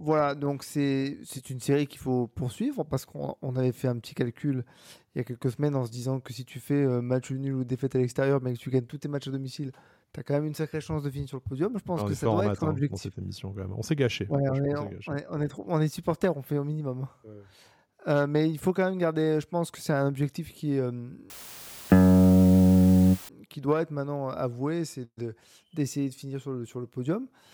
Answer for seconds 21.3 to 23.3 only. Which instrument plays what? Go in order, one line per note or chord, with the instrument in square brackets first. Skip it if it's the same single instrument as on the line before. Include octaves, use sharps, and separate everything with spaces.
[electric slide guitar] F#2